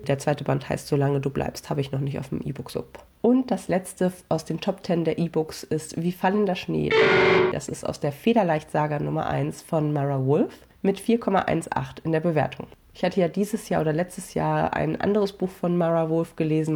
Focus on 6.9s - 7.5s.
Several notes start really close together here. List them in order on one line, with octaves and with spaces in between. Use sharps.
A4 G4 D5 F#4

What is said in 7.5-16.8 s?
Das ist aus der Federleicht-Saga Nummer 1 von Mara Wolf mit 4,18 in der Bewertung. Ich hatte ja dieses Jahr oder letztes Jahr ein anderes Buch von Mara Wolf gelesen,